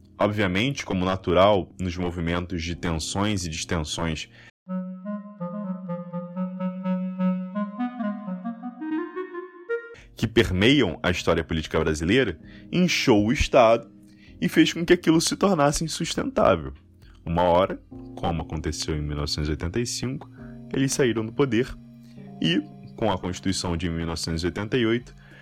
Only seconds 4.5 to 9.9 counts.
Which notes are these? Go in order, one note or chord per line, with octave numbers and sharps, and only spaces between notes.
F#3
G#3
F3
G#3
F#3
F3
F3
F#3
F#3
F#3
F#3
G#3
B3
A#3
G#3
F#3
A#3
B3
D#4
D#4
F4
F#4
F4
A#4